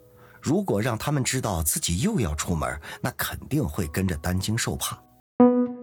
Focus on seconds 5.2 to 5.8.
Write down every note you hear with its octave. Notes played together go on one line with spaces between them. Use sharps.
B3